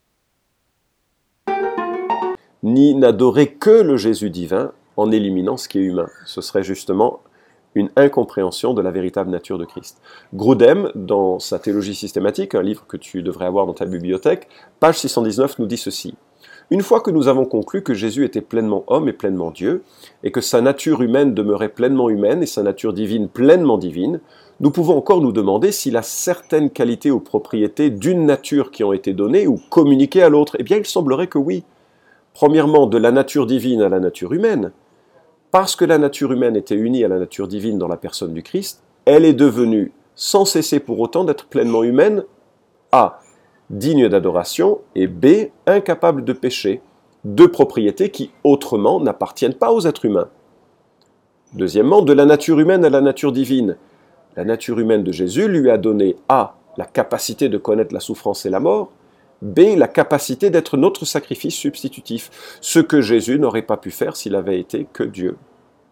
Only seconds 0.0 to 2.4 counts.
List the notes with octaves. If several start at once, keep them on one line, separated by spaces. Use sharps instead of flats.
G4
A#4
F4
F#4
A#5
F#4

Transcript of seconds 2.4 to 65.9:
ni n'adorer que le Jésus divin en éliminant ce qui est humain. Ce serait justement une incompréhension de la véritable nature de Christ. Grudem, dans sa théologie systématique, un livre que tu devrais avoir dans ta bibliothèque, page 619 nous dit ceci. Une fois que nous avons conclu que Jésus était pleinement homme et pleinement Dieu, et que sa nature humaine demeurait pleinement humaine et sa nature divine pleinement divine, nous pouvons encore nous demander s'il a certaines qualités ou propriétés d'une nature qui ont été données ou communiquées à l'autre. Eh bien, il semblerait que oui. Premièrement, de la nature divine à la nature humaine, parce que la nature humaine était unie à la nature divine dans la personne du Christ, elle est devenue, sans cesser pour autant d'être pleinement humaine, A. digne d'adoration, et B. incapable de péché, deux propriétés qui autrement n'appartiennent pas aux êtres humains. Deuxièmement, de la nature humaine à la nature divine. La nature humaine de Jésus lui a donné A. la capacité de connaître la souffrance et la mort, B. La capacité d'être notre sacrifice substitutif, ce que Jésus n'aurait pas pu faire s'il avait été que Dieu.